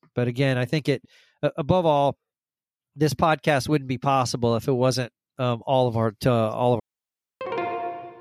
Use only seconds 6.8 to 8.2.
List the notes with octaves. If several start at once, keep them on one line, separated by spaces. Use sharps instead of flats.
C5
F#4
A#4
F4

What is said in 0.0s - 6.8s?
But again i think it above all this podcast wouldn't be possible if it wasn't um, all of our to all of